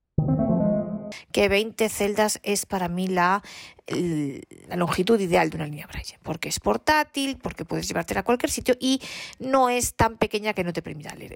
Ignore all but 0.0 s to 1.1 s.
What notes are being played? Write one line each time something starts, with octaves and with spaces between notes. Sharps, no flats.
D#3
C4
A3
F3
G#3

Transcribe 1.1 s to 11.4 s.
que 20 celdas es para mí la, la longitud ideal de una línea Braille, porque es portátil, porque puedes llevártela a cualquier sitio y no es tan pequeña que no te permita leer.